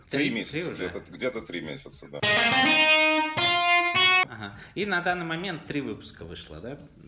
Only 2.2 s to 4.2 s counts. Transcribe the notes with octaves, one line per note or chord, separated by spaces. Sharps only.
G#3
A#3
C4
D#4
F4
F#4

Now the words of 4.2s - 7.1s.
Ага. И на данный момент три выпуска вышло, да?